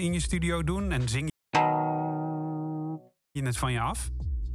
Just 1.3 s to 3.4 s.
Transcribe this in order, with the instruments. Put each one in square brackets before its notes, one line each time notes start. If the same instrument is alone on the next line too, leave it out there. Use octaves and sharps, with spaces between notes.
[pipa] B2 F#3 [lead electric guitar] D#3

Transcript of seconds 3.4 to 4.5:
je het van je af?